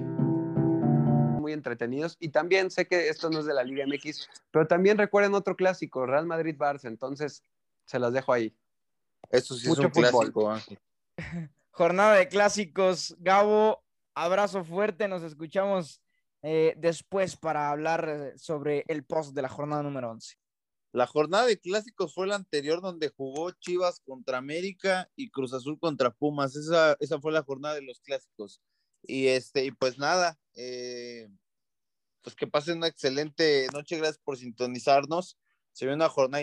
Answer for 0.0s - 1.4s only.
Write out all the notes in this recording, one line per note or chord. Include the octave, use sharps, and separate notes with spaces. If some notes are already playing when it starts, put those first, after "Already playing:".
Already playing: C3 E3
C3 E3
C3 E3
A#2 D3
A#2 D3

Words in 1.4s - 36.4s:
muy entretenidos. Y también sé que esto no es de la Liga MX, pero también recuerden otro clásico, Real Madrid-Barça. Entonces, se las dejo ahí. Eso sí Mucho es un fútbol. clásico, Ángel. Jornada de clásicos, Gabo, abrazo fuerte, nos escuchamos eh, después para hablar eh, sobre el post de la jornada número 11. La jornada de clásicos fue la anterior donde jugó Chivas contra América y Cruz Azul contra Pumas. Esa, esa fue la jornada de los clásicos. Y este, y pues nada, eh, pues que pasen una excelente noche. Gracias por sintonizarnos. Se ve una jornada